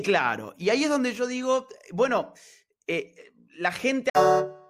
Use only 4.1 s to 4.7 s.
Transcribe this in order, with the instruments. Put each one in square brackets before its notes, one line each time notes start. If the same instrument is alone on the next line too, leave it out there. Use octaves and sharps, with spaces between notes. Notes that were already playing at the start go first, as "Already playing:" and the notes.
[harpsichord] D3 F#3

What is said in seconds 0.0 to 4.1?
claro, y ahí es donde yo digo, bueno, eh, la gente